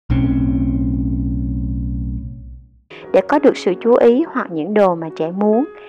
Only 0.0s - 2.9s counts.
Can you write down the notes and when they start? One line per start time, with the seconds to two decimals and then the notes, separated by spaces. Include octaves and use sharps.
0.10 B1 A2 C4 C#4